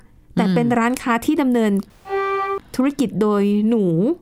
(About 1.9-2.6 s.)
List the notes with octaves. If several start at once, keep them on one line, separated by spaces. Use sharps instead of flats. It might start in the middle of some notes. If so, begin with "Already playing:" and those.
G4